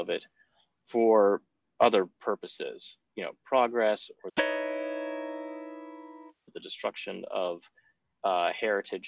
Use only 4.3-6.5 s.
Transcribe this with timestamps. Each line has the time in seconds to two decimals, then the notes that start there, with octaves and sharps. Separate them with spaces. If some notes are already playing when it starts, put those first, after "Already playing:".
4.38 D#4 E4 B4 C#5 D#5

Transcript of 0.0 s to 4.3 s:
of it for other purposes, you know, progress or